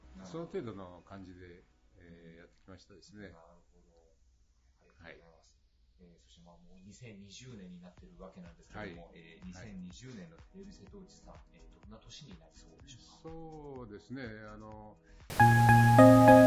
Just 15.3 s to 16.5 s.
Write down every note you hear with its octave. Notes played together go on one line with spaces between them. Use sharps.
A#2 G#5
A#2 G#5
C4 D#5
C4 G#5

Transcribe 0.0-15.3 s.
その程度の感じで、えー、やってきましたですね。はい、えー、そしてまあもう2020年になってるわけなんですけども、はい、えー、2020年のテレビ瀬戸内さん、えー、どんな年になりそうでしょうか？そうですね、あの、